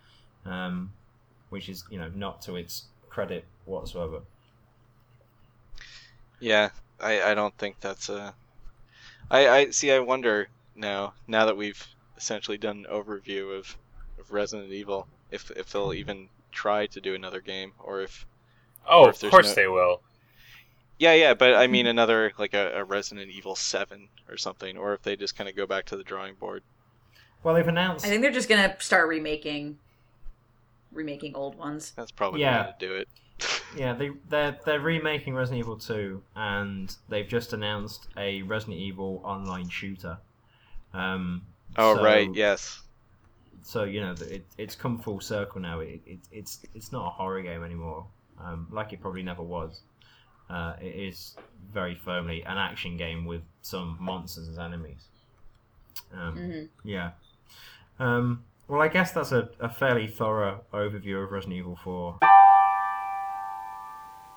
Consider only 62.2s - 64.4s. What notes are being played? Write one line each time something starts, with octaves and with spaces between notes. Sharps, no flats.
G5 A5 B5 D6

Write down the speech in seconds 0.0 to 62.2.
um, which is you know not to its credit whatsoever. Yeah, I I don't think that's a. I I see. I wonder now. Now that we've essentially done an overview of of Resident Evil, if if they'll even try to do another game, or if Oh, Or if of course no- they will. Yeah, yeah, but I mean another like a, a Resident Evil Seven or something, or if they just kind of go back to the drawing board. Well, they've announced. I think they're just gonna start remaking, remaking old ones. That's probably Yeah. the way to do it. Yeah, they they're they're remaking Resident Evil Two, and they've just announced a Resident Evil online shooter. Um, oh so- right, yes, So you know it, it's come full circle now. It, it, it's it's not a horror game anymore, um, like it probably never was. Uh, it is very firmly an action game with some monsters as enemies. Um, hmm Yeah. Um, well, I guess that's a, a fairly thorough overview of Resident Evil 4.